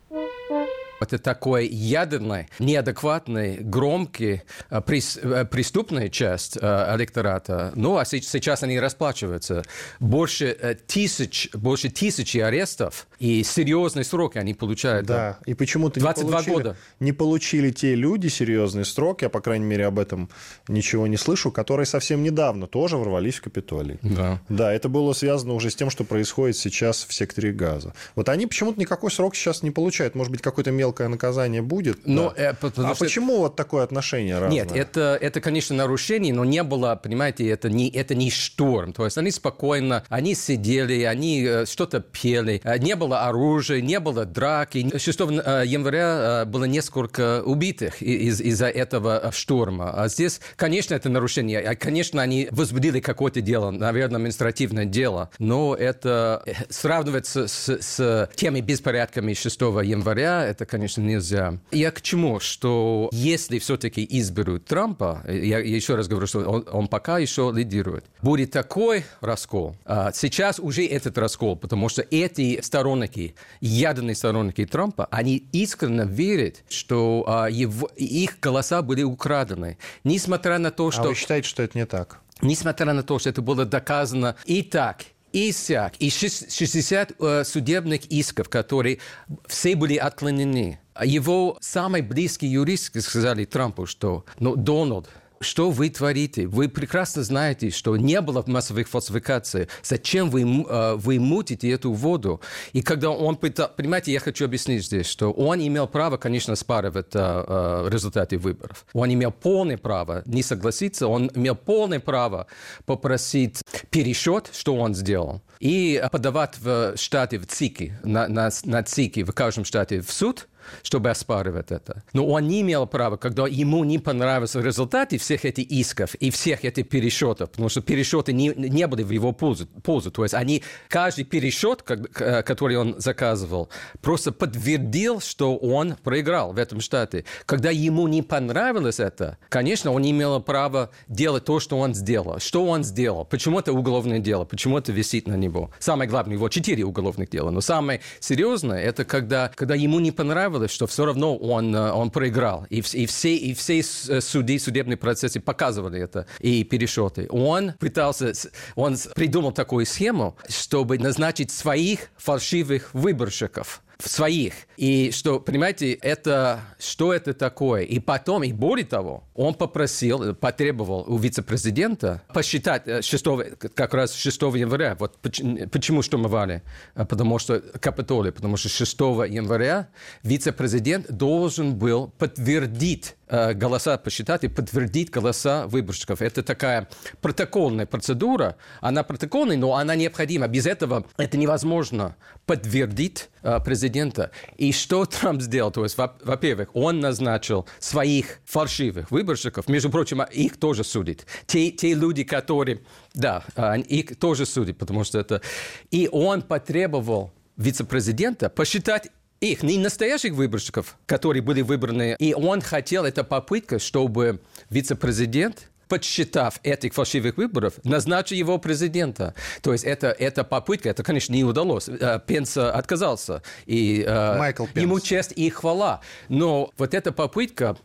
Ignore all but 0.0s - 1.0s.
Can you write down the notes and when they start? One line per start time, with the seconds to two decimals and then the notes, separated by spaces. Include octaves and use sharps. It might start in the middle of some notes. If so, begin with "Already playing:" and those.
0.12 D#4 B4
0.50 D4 C5